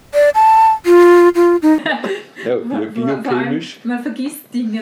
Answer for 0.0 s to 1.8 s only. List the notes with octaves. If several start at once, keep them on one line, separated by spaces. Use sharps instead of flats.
D5
A5
F4
F4
D#4